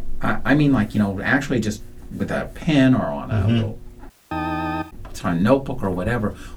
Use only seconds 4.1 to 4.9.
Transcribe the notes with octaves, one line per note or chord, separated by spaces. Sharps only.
E2 D#4 G5 A5 D#6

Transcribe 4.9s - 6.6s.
a notebook or whatever,